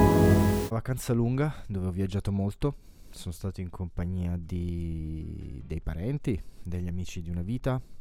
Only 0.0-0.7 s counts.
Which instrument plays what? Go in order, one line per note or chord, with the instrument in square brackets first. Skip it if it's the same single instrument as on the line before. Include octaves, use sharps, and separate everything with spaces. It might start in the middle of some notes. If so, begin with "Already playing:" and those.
Already playing: [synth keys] G#1 F#2 E3 G#3 G#5 B5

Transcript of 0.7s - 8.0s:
vacanza lunga dove ho viaggiato molto. Sono stato in compagnia di, dei parenti, degli amici di una vita,